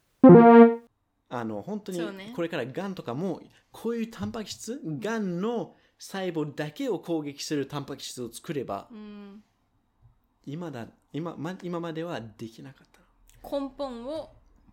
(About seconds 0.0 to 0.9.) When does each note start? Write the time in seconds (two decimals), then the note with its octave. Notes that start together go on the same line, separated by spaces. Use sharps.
0.24 C4
0.29 F3
0.35 A#3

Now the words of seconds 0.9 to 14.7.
あの、本当に、これから癌とかも、こういうタンパク質、癌の細胞だけを攻撃するタンパク質を作れば、うん、今だ、今、ま、今まではできなかった。根本を。